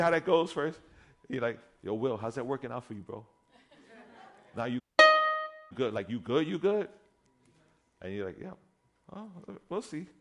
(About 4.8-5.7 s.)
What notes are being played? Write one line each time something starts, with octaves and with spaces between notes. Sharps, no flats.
D#5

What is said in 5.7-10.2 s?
good? Like you good? You good? And you're like, yeah. Oh, we'll see.